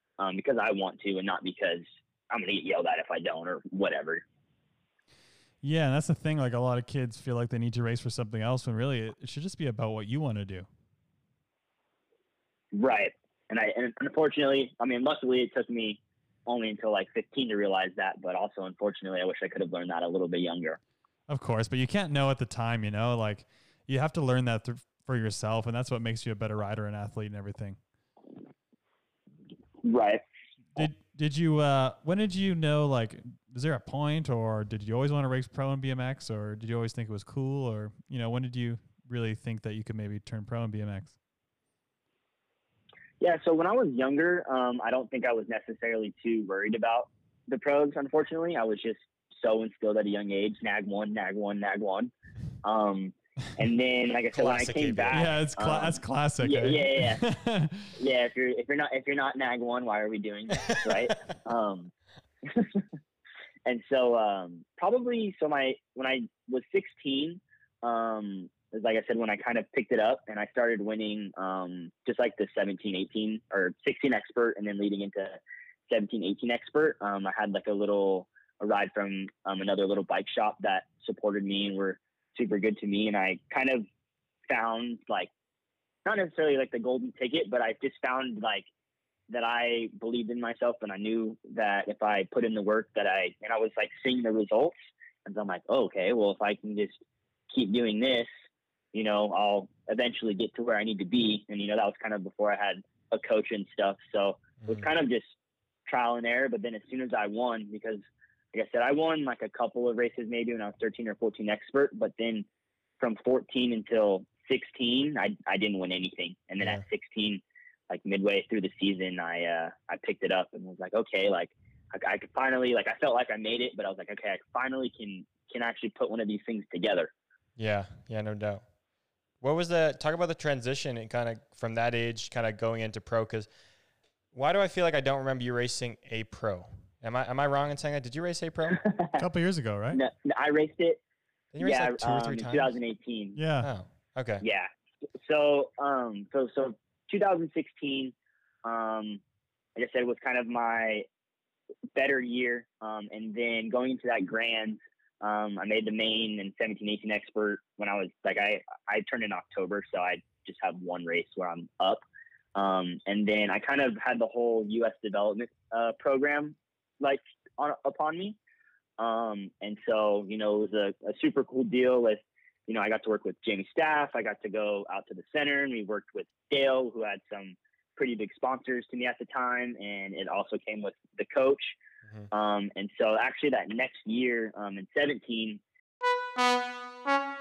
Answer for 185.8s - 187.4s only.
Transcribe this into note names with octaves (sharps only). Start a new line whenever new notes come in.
B4
B3
C#4